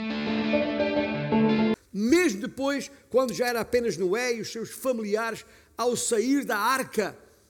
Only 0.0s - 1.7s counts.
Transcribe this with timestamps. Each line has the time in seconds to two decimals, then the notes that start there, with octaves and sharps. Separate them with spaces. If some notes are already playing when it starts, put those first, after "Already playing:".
Already playing: A3
0.10 D4
0.26 A3 F4
0.44 A3
0.53 D4
0.62 A3
0.79 D4 G4
0.96 A3 D4
1.14 D3
1.32 D3 A3
1.49 F4
1.58 A3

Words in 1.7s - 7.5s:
mesmo depois, quando já era apenas Noé e os seus familiares, ao sair da arca